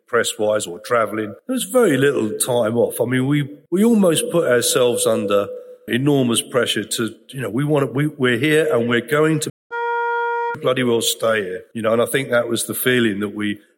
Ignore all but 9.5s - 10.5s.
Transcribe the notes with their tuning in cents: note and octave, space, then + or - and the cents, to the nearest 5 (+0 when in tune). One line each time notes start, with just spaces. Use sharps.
A#4 +20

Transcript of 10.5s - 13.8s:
bloody well stay here, you know, and I think that was the feeling that we,